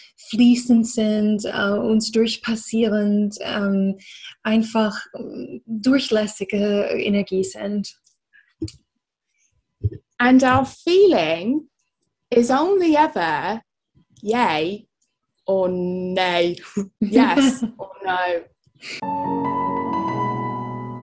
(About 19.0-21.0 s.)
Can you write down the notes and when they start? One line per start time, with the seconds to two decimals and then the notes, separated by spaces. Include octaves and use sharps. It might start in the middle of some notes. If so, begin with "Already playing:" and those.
19.02 F#2 A5
19.24 C#3 F#3 A#3 A#5
19.44 F#2 B5
19.60 B5
19.66 C#3 F#3 A#3
19.77 B5
19.87 C2
19.93 B5
20.08 B2 G#3 B5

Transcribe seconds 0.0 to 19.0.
fließend sind, äh, uns durchpassierend, ähm, einfach äh, durchlässige Energie sind. And our feeling is only ever yay or nay, yes or no.